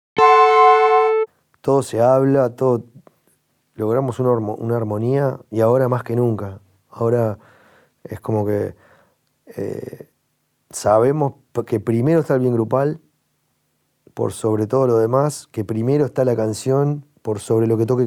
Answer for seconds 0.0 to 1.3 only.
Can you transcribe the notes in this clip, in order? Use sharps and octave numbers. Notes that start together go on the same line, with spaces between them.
A4 F#5 C6